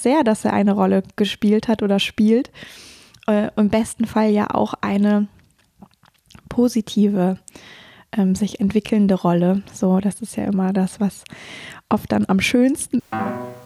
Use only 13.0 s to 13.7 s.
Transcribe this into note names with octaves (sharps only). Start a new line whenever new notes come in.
A2
G2
B2